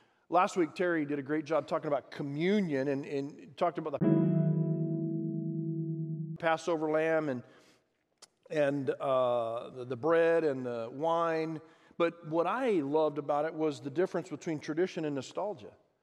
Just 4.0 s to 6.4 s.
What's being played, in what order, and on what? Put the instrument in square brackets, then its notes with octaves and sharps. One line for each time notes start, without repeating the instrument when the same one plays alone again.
[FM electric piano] D#3 E3 F#3 G#3 A#3 E4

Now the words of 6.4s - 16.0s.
Passover lamb and and uh, the, the bread and the wine. But what I loved about it was the difference between tradition and nostalgia.